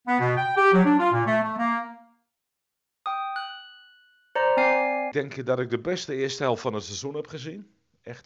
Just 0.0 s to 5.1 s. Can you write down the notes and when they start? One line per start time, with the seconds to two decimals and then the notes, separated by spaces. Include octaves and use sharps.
0.08 B3
0.20 B2
0.37 G5
0.57 G4
0.73 F#3
0.85 D4
0.98 F4
1.12 A#2
1.26 A3
1.42 A3
1.58 A#3
3.06 G5 D#6
3.36 F#6
4.35 C5 D5 A#5
4.57 C4 D5 G#5 C7